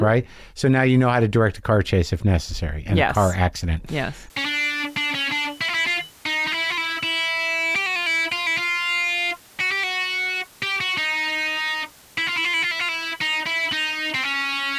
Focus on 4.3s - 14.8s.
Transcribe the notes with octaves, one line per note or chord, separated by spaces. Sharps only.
C#4
D4
D4
C#4
D4
E4
F4
E4
F4
D#4
D#4
E4
F4
E4
E4
G4
F#4
F4
E4
F4
E4
F4
F#4
G4
F#4
G4
F#4
D#4
E4
F4
E4
F4
E4
F4
E4
F4
E4
D#4
E4
D#4
C4
C#4